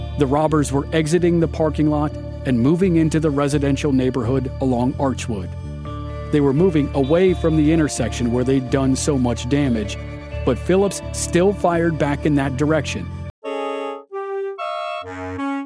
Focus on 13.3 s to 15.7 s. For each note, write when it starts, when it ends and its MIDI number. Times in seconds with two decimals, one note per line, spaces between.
13.43 13.97 61
13.43 13.97 68
13.43 13.97 69
13.43 13.97 73
13.43 13.97 75
14.12 14.51 67
14.58 14.99 75
14.58 14.99 77
14.58 14.99 85
14.58 14.99 88
15.04 15.32 42
15.38 15.61 61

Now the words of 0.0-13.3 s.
the robbers were exiting the parking lot and moving into the residential neighborhood along Archwood. They were moving away from the intersection where they'd done so much damage, but Phillips still fired back in that direction